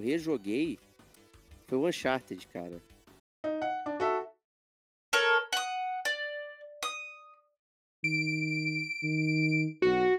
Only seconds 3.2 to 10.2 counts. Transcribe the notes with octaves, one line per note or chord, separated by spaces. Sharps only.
D#4
F#5
D4
F#4 A4 E5
A4 A#4 C#5
F#5 D#6
D5
D#6
D#3 D7
D#3
B1 F#4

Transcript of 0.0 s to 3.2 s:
rejoguei foi o Uncharted, cara.